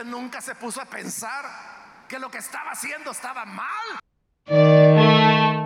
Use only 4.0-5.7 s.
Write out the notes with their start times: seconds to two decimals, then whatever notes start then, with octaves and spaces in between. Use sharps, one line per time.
4.51 D#3 D5
4.95 A3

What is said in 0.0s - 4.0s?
nunca se puso a pensar que lo que estaba haciendo estaba mal